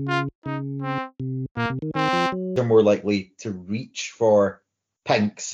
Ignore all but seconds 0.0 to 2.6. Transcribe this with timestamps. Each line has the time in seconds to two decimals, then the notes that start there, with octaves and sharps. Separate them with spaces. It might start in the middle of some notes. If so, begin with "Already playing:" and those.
Already playing: C#3
0.09 F4
0.46 C#3 D#4
0.83 C4
1.20 C3
1.57 A#2 A#3
1.70 C3
1.82 D#3
1.95 D#3 C4
2.13 F3
2.32 F#3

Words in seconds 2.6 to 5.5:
are more likely to reach for pinks,